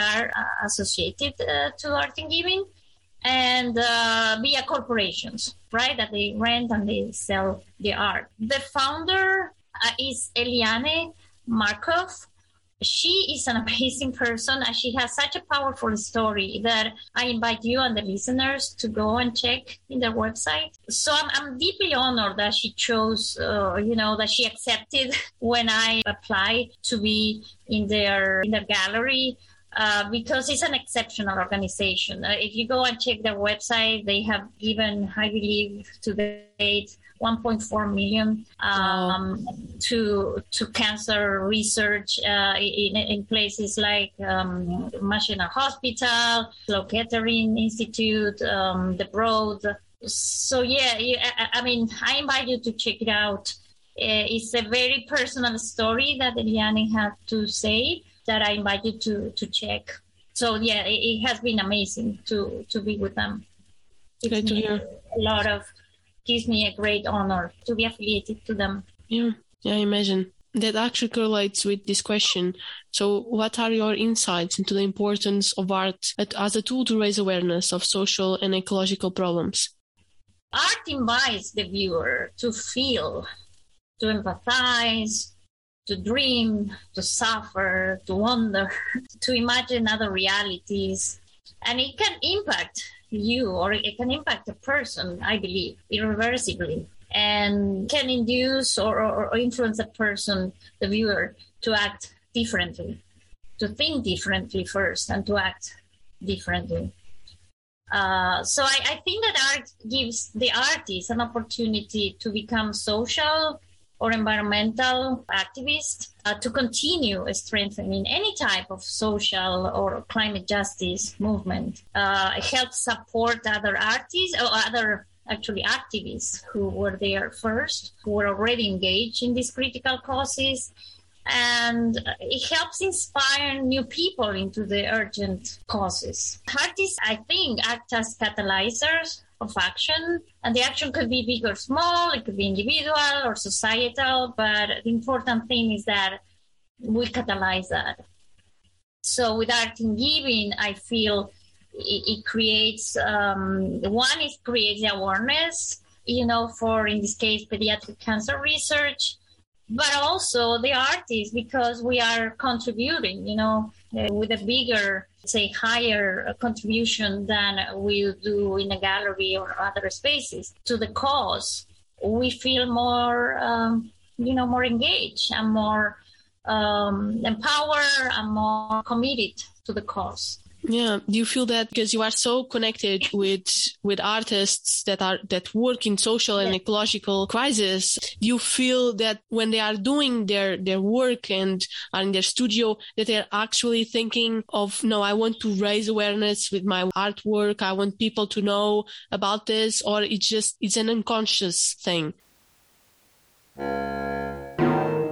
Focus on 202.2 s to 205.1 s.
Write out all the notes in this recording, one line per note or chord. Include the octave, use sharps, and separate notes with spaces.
C#2
A2 D#3 B3 E4 F4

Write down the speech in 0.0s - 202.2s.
are uh, associated uh, to Art in Giving and uh, via corporations, right? That they rent and they sell the art. The founder uh, is Eliane Markoff. She is an amazing person and she has such a powerful story that I invite you and the listeners to go and check in their website. So I'm, I'm deeply honored that she chose, uh, you know, that she accepted when I applied to be in their in their gallery. Uh, because it's an exceptional organization. Uh, if you go and check their website, they have given, I believe, to date 1.4 million um, wow. to to cancer research uh, in, in places like um, National Hospital, Sloan Kettering Institute, um, the Broad. So yeah, I, I mean, I invite you to check it out. Uh, it's a very personal story that Eliane had to say that I invite you to to check. So yeah, it, it has been amazing to to be with them. It's Great to hear. A lot of gives me a great honor to be affiliated to them. Yeah, yeah, I imagine. That actually correlates with this question. So, what are your insights into the importance of art as a tool to raise awareness of social and ecological problems? Art invites the viewer to feel, to empathize, to dream, to suffer, to wonder, to imagine other realities. And it can impact you or it can impact a person, I believe, irreversibly and can induce or, or, influence a person, the viewer, to act differently, to think differently first and to act differently. Uh, so I, I, think that art gives the artist an opportunity to become social or environmental activists uh, to continue strengthening any type of social or climate justice movement. Uh, it helps support other artists or other actually activists who were there first, who were already engaged in these critical causes. And it helps inspire new people into the urgent causes. Artists, I think, act as catalyzers of action. And the action could be big or small, it could be individual or societal, but the important thing is that we catalyze that. So with art in giving, I feel it, it creates um, one is creates awareness, you know, for in this case pediatric cancer research, but also the artists because we are contributing, you know, uh, with a bigger say higher contribution than we do in a gallery or other spaces. To the cause we feel more um, you know more engaged and more um, empowered and more committed to the cause yeah, do you feel that because you are so connected with with artists that are that work in social and ecological crisis? Do you feel that when they are doing their their work and are in their studio, that they're actually thinking of no, I want to raise awareness with my artwork. I want people to know about this, or it's just it's an unconscious thing.